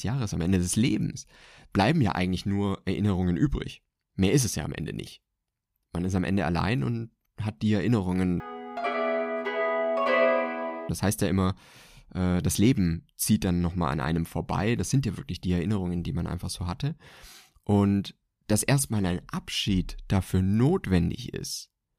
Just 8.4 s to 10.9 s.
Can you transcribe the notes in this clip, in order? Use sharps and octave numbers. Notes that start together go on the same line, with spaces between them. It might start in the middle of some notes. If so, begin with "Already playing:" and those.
Already playing: B3 G#4
F5
B3 E4 G#4 D5 E5
B3 E4 G#4
C#5
B3 E4 G#4 C5 D5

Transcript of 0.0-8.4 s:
Jahres, am Ende des Lebens, bleiben ja eigentlich nur Erinnerungen übrig. Mehr ist es ja am Ende nicht. Man ist am Ende allein und hat die Erinnerungen.